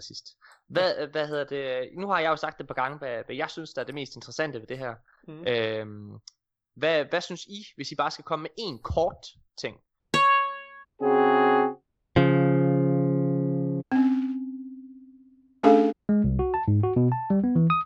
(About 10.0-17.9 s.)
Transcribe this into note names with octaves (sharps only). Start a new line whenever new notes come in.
C#5
C#3 C4 F#4 G#4
C#3 F3
C4 C#4
A3 C#4 D4 G#4 A4 F5
G#3
C2
F#4
A5
G#2
F#4
B2
A5
G3
B3
E3
D#6